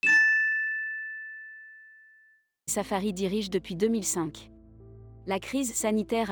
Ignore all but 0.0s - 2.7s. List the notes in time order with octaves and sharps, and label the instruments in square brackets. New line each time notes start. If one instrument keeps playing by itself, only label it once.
[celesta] A6 E7